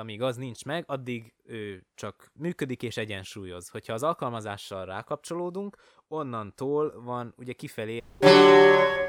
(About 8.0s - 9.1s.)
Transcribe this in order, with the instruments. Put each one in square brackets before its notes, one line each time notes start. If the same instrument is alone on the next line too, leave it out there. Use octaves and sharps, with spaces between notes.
[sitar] D3 F#3 [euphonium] G4 [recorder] C#5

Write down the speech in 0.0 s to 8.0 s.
amíg az nincs meg, addig ő csak működik és egyensúlyoz. Hogyha az alkalmazással rákapcsolódunk, onnantól van ugye kifelé